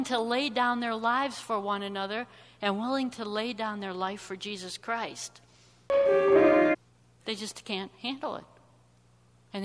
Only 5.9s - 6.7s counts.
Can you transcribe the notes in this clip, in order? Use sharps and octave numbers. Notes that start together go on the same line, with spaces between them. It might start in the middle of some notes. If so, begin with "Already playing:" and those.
Already playing: C#5
G4
C#5
D#4 F4 D#5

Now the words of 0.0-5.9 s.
to lay down their lives for one another and willing to lay down their life for Jesus Christ.